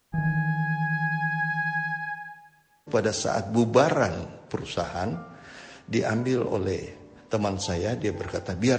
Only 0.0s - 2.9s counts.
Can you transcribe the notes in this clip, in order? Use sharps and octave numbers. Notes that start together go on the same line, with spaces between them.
D#3 E3 G#5